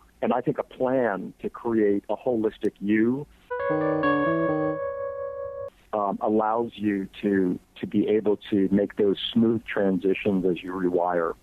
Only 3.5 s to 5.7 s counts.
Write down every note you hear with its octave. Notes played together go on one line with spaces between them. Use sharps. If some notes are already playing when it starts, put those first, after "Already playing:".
Already playing: B4
C#5
D#3
D5
D3 C#5
E3
D#3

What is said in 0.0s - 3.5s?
And I think a plan to create a holistic you